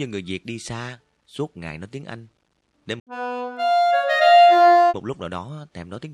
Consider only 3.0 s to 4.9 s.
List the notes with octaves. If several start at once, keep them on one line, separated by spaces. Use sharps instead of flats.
B3
F5
C#5
D#5
F5
F4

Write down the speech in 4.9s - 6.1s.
một lúc nào đó thèm nói tiếng